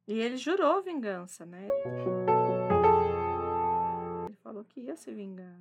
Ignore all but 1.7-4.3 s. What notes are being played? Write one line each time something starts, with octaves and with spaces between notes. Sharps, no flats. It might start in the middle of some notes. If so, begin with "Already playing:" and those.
Already playing: C#5
B2
F#3
B2 A4
F#3
F2 G#4
A4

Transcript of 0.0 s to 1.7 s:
E ele jurou vingança, né?